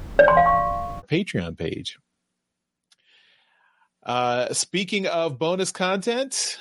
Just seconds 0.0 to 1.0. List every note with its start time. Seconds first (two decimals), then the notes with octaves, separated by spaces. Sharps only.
0.19 D5
0.28 C6
0.37 F5
0.46 C#6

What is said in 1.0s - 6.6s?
Patreon page. Uh, speaking of bonus content,